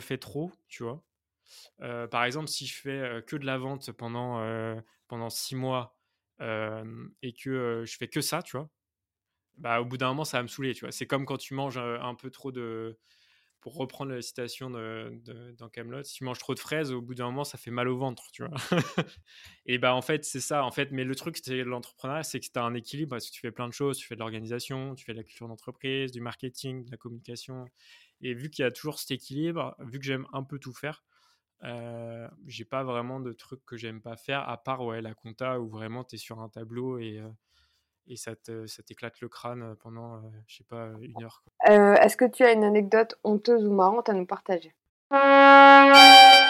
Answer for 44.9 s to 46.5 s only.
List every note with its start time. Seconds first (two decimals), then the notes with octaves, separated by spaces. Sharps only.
45.14 C#4
45.95 G5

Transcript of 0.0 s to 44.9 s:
fais trop, tu vois. Euh, par exemple, si je fais euh, que de la vente pendant, euh, pendant six mois et que je fais que ça, tu vois, bah, au bout d'un moment, ça va me saouler, tu vois. C'est comme quand tu manges un peu trop de, pour reprendre la citation de, dans Camelot, si tu manges trop de fraises, au bout d'un moment, ça fait mal au ventre, tu vois. et bah en fait, c'est ça. En fait, mais le truc, c'est l'entrepreneuriat, c'est que tu as un équilibre parce que tu fais plein de choses. Tu fais de l'organisation, tu fais de la culture d'entreprise, du marketing, de la communication. Et vu qu'il y a toujours cet équilibre, vu que j'aime un peu tout faire, euh, j'ai pas vraiment de trucs que j'aime pas faire, à part ouais, la compta où vraiment tu es sur un tableau et, euh, et ça t'éclate le crâne pendant, euh, je sais pas, une heure. Est-ce que tu as une anecdote honteuse ou marrante à nous partager?